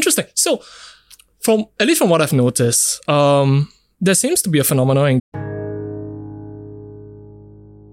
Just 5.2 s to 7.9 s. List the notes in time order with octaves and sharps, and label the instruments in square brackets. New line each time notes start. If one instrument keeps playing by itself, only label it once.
[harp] G#1 G#2 C#3 G#3 G#6 A#6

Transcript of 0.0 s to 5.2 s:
Interesting. So, from at least from what I've noticed, um, there seems to be a phenomenon in